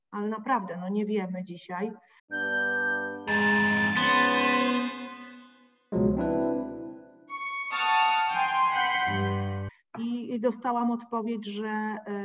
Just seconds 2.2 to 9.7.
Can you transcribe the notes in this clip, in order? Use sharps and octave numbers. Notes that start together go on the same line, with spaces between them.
G2 B3 D4 G6
F2 G#2 G#3 A6
G#2 F3 B3 C#4 C5
C#2 B2 F3 F#3 G#3
C4 D4 E4 B4
C#6
F#5 A5 C#6 D#6 F6
G5 G#5 C6
F#5 B5 C6 G6
G2